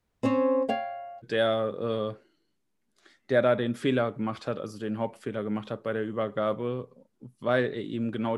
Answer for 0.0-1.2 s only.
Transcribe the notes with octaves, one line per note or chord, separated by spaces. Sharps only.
C4 C#4 C5 C#5
C#5 F5 G5